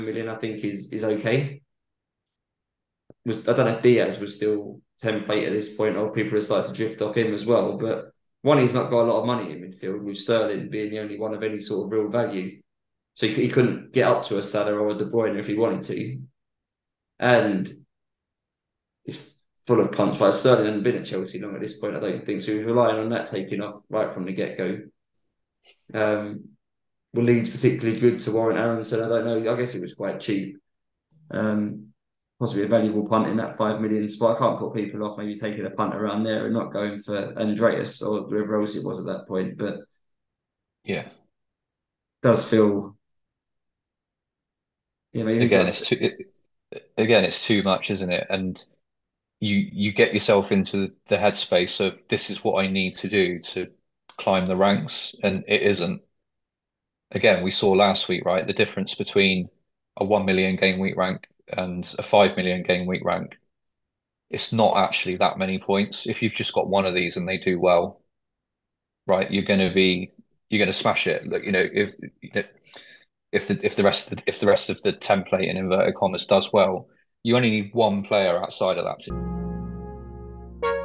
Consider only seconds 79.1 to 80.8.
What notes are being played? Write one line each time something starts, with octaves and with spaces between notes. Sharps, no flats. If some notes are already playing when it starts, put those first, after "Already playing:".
Already playing: C2 A#2 F3 G#4
A#4 C#5